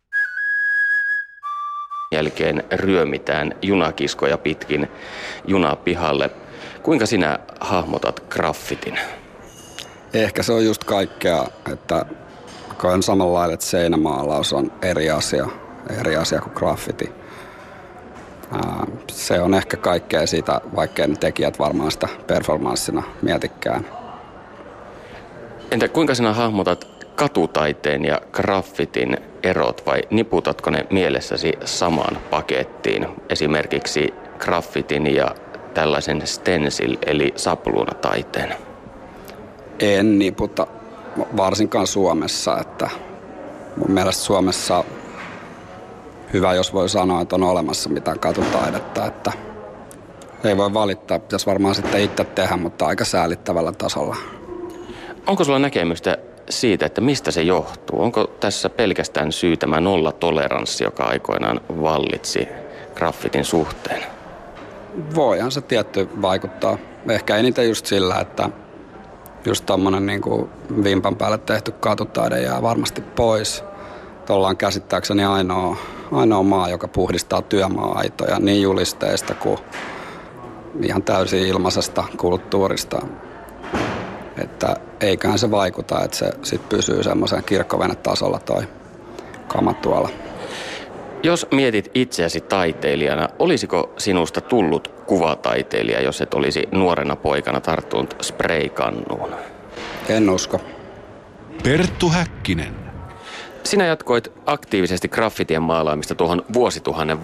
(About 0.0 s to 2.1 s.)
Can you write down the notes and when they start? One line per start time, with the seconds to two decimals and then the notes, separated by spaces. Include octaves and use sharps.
0.13 G#6
0.24 F#6
0.37 G#6
1.43 D6
1.89 D6